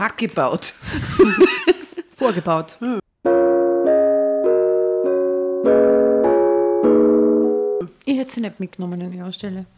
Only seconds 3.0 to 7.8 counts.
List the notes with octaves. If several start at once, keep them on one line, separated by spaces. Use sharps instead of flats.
C#4 F4 A#4 C#5 F5
C#4 G#4 D#5 F#5
F#4 A#4 D#5
C#4 F#4 C#5
A#3 C#4 G#4 B4 D#5
F4 G#4 C#5 G#5
A#3 D#4 G#4 B4
G#4 B4 F#5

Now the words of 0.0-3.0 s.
Abgebaut. Vorgebaut.